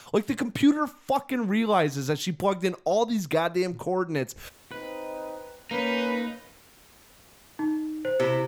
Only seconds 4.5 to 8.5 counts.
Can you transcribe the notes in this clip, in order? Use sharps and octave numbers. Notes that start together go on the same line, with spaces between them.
C4 D#4 B4
A#3 C#4 D#4 B4
D#4
C5
C3 E4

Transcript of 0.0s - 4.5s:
like the computer fucking realizes that she plugged in all these goddamn coordinates